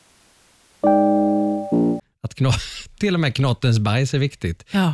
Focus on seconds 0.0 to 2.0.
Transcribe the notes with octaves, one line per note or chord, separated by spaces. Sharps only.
G#2 D5 G5
A#1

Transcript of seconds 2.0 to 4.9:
Att kno till och med knottens bajs är viktigt. Ja.